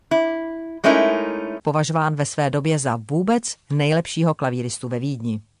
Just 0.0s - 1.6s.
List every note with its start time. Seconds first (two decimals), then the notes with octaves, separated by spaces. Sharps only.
0.11 E4
0.84 G#3 A3 C#4 D#4 E4 A#4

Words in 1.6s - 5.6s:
považován ve své době za vůbec nejlepšího klavíristu ve Vídni.